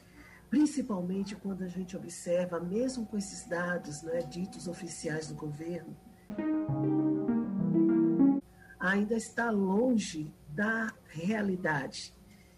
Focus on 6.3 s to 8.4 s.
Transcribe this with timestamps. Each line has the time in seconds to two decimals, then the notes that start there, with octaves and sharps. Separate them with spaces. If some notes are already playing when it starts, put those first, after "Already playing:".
Already playing: G#3
6.38 D#4
6.53 G#3
6.69 C#3
6.83 G4
6.98 D#4
7.14 G#3
7.28 A#3
7.44 G3
7.59 E3
7.74 E4
7.89 A#3
8.04 G3
8.19 C#4